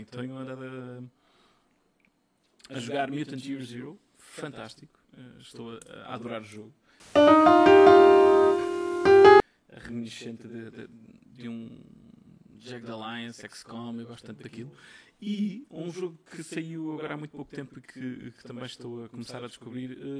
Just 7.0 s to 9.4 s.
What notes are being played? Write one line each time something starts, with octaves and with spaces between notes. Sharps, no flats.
D4
D#4
F4
G4
F4
G4
G#4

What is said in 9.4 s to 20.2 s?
A reminiscente de, de, de um Jagged Alliance, XCOM, eu gosto tanto daquilo. E um jogo que saiu agora há muito pouco tempo e que, que também estou a começar a descobrir,